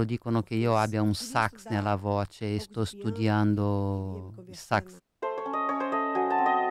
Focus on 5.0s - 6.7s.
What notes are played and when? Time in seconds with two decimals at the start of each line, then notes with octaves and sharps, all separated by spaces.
5.22 A3 C5
5.38 C#5
5.45 C#4
5.53 D#5
5.69 C#4 C#5
5.80 C5
5.92 A3 D#5
6.15 F#3 G#5
6.30 A5
6.38 C4
6.46 D#5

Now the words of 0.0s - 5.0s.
dicono che io abbia un sax nella voce e sto studiando il sax